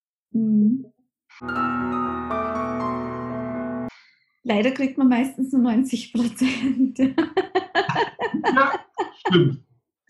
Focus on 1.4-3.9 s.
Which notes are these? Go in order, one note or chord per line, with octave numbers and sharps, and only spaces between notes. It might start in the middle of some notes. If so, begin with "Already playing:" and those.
Already playing: E2 B2 F#3 D#6
F6
E2 E6
F#3
D#6
E2
A3 D6
B2 C#6
F#3 C6
B2
A3
B2